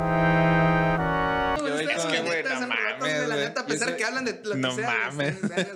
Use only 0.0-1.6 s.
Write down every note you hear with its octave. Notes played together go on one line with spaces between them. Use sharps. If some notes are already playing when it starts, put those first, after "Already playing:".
Already playing: E3 D#4 G#4 C5 E5 G5
C#4 F#4 A#4 D5 F#5